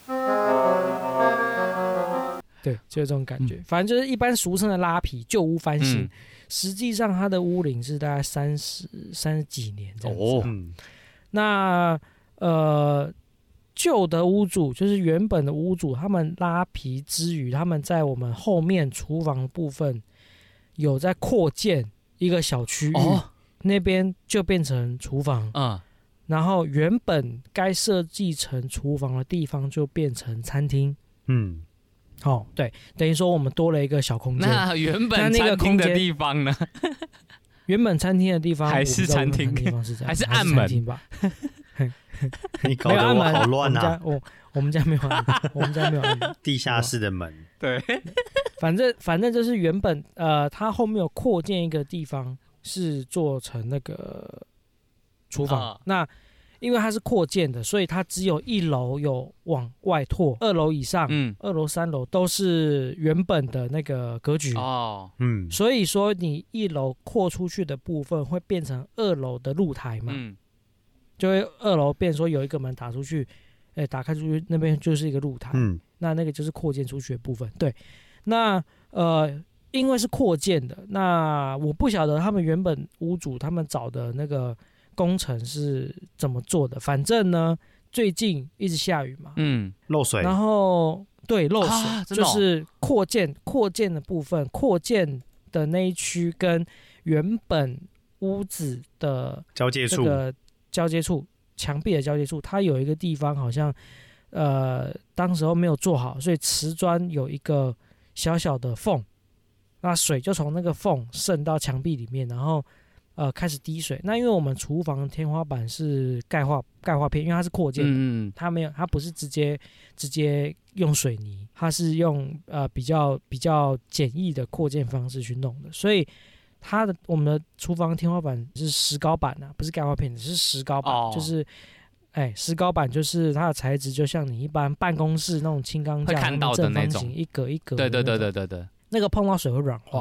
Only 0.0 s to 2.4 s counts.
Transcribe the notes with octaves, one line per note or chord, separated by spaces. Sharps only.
C4
G#3
C3
F#3
C3
C3
A#3
A#3
F#3
F#3
F3
C4